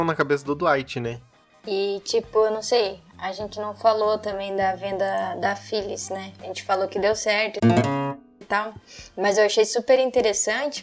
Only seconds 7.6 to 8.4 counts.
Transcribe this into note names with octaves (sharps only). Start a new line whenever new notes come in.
A#2
F3
B2
C#3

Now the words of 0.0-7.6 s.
na cabeça do Dwight, né? E, tipo, eu não sei, a gente não falou também da venda da Phyllis, né? A gente falou que deu certo